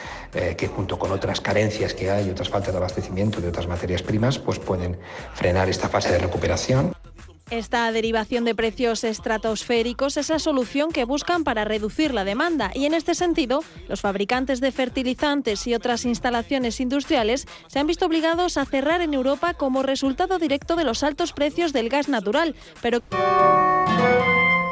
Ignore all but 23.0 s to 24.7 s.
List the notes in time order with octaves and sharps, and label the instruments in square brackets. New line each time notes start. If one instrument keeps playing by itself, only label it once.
[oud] G3 [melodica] F#4
[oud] D#2
F3 A3 F4
[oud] F#2 B3 B4 [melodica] F#5
[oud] F3 [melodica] C6